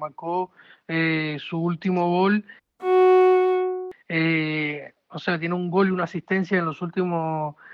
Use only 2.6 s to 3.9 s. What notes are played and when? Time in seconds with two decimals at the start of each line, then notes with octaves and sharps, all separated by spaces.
2.83 F#4